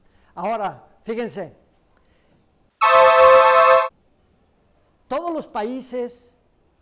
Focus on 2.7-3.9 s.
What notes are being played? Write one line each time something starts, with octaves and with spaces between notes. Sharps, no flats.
C5 E5 A5 C#6 D#6 E6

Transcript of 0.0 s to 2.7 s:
Ahora, fíjense,